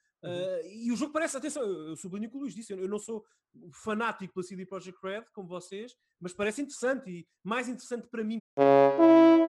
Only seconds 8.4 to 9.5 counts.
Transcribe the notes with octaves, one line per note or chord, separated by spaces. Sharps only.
C#3
E4